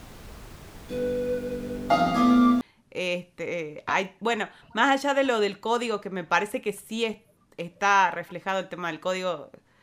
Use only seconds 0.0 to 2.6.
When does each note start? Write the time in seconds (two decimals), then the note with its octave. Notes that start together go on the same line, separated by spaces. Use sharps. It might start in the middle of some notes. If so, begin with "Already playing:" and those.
0.90 G1 B4
1.90 F3 C4 F5 D#6
2.14 E2 A2 B3 G#5 D6